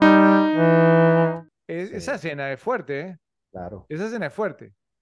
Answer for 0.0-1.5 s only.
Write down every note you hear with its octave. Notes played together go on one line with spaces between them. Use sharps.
G3 D#4
E3